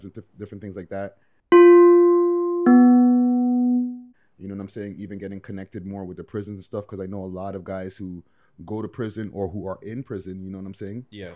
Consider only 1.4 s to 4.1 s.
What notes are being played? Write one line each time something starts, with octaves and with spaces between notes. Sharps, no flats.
F4
B3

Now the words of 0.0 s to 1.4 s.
and dif- different things like that.